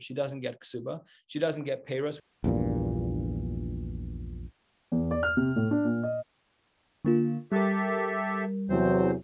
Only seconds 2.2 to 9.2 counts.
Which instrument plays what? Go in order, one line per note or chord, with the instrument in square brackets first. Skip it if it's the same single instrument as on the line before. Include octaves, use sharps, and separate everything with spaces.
[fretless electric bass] A#1 E2 G2 A#2
[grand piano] E2
D5
F6
C3
A2
D4
A#2
D#5
[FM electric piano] D3 A#3 F4
[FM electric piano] G3 A#4 [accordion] G4 A4 E5
[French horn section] E2 C3 F#3 [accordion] C4 C5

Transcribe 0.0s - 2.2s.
She doesn't get Ksuba. She doesn't get Peros.